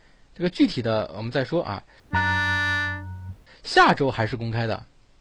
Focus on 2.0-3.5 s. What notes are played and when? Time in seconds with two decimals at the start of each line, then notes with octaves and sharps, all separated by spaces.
2.13 F#2 D4 A#5 F#6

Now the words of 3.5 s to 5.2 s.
下周还是公开的，